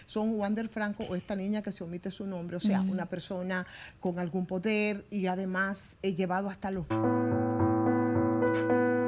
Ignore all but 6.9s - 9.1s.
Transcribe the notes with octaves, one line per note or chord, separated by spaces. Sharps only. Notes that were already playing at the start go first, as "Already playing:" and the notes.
Already playing: A2
B3
A2
A2
B3
A2
B4
B3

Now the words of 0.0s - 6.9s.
son Wander Franco o esta niña que se omite su nombre, o sea, una persona con algún poder y además he llevado hasta los